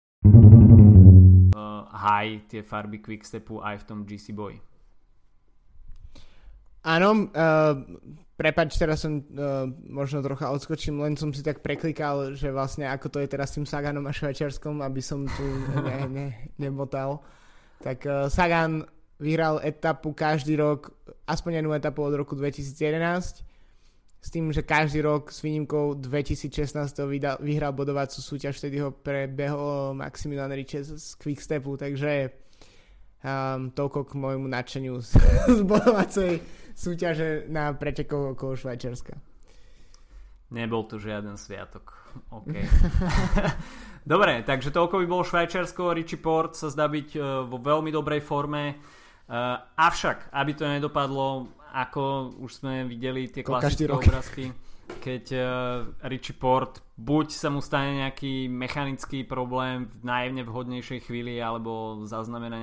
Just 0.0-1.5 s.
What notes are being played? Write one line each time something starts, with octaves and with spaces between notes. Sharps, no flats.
G#2
A#2
G#2
A#2
G#2
A#2
G#2
F#2